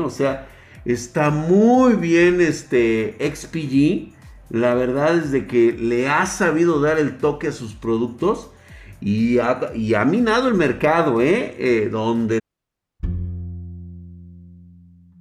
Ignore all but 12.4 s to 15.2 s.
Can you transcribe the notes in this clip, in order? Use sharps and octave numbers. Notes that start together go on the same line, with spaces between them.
F2 F3